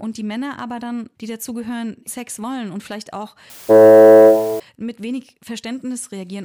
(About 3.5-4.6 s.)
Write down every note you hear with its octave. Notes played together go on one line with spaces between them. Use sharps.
A2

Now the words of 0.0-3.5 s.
Und die Männer aber dann, die dazugehören, Sex wollen und vielleicht auch